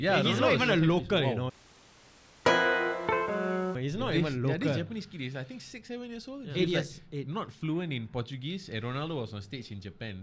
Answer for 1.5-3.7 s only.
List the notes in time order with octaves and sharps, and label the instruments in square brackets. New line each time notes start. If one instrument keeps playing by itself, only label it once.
[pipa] E3 E4 [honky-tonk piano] F3 C4 [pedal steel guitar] A#4 D#5 F#5
[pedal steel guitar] A4 C5
[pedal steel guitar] F#3 [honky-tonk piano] G#3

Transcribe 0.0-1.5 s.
Yeah, he's Ronaldo not even a Japanese. local, you know.